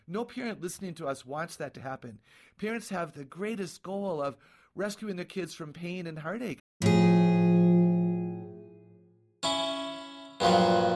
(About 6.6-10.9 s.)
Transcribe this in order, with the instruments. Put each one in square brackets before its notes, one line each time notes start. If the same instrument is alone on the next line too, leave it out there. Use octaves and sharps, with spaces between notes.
[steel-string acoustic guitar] A2 G#4 [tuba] F3
[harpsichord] C#4 E4
G2 A#2 F3 F#3